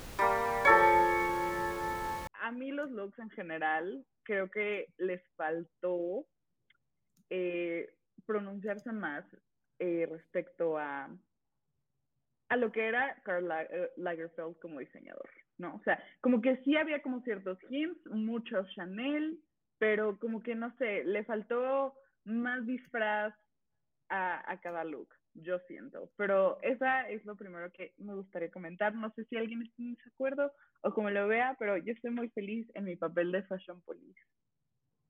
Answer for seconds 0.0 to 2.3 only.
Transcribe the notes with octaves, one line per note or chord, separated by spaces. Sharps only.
G3 A#3
F3 A4 C#5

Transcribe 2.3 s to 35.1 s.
A mí los looks en general creo que les faltó eh, pronunciarse más eh, respecto a, a lo que era Karl eh, Lagerfeld como diseñador, ¿no? O sea, como que sí había como ciertos hints, muchos Chanel, pero como que no sé, le faltó más disfraz a, a cada look yo siento. Pero esa es lo primero que me gustaría comentar. No sé si alguien está en desacuerdo o como lo vea, pero yo estoy muy feliz en mi papel de Fashion Police.